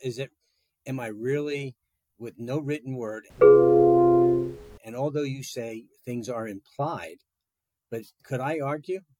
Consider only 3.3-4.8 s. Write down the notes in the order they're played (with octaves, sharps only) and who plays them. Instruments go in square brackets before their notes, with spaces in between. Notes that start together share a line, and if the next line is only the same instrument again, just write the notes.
[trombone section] C3 F4 [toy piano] G#4 B4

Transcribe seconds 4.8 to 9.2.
And although you say things are implied, but could I argue?